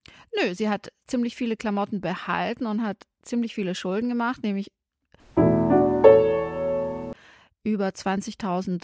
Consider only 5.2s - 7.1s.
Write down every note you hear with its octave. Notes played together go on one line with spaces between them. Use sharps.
E2 B2 A3 E4
D4 F#4
A4 C#5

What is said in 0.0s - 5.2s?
Nö, sie hat ziemlich viele Klamotten behalten und hat ziemlich viele Schulden gemacht, nämlich